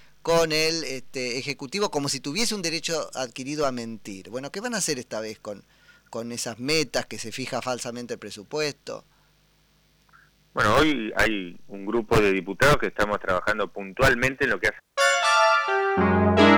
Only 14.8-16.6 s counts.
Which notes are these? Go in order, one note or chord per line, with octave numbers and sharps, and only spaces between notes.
C#5 F5 F#6 A6
E5 A5 D6 F6
G4
F#2 G#3
G#3 D4 E4 G#4 A#4 E5